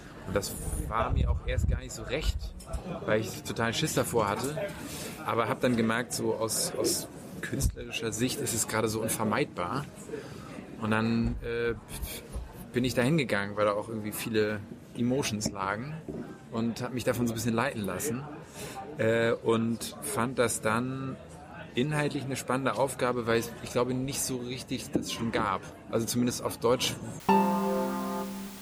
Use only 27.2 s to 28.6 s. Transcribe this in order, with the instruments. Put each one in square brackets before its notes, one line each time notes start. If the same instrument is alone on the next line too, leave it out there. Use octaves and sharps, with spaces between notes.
[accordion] C3 F3 [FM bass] G3 [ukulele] A5 A#5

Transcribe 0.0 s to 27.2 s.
Und das war mir auch erst gar nicht so recht, weil ich total Schiss davor hatte. Aber habe dann gemerkt, so aus, aus künstlerischer Sicht ist es gerade so unvermeidbar. Und dann äh, bin ich da hingegangen, weil da auch irgendwie viele Emotions lagen und habe mich davon so ein bisschen leiten lassen äh, und fand das dann inhaltlich eine spannende Aufgabe, weil ich, ich glaube nicht so richtig das schon gab. Also zumindest auf Deutsch